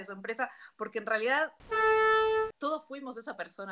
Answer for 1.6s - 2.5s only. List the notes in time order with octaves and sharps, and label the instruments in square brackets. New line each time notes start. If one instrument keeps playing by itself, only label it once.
[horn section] A4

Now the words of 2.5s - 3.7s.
todos fuimos esa persona